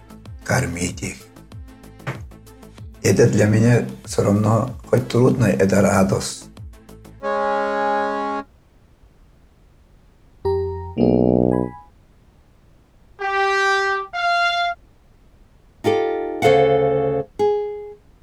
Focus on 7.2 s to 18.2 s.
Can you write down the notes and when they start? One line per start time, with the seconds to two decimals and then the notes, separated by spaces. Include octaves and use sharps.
7.23 G#3 C#4
10.45 F2 G4 A#5
10.98 B1 A#3 G#4
11.52 G#5 B5
13.20 G4
14.14 F5
15.84 D#4 F4 G4 A4
16.42 D2 C#3 A4 C5 F5 F#5
17.39 G#4